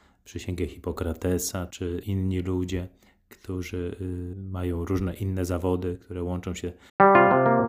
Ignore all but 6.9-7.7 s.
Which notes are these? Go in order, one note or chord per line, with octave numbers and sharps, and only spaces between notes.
G3
C3 F4
C3
A#3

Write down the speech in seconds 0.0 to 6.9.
przysięgę Hipokratesa, czy inni ludzie, którzy y, mają różne inne zawody, które łączą się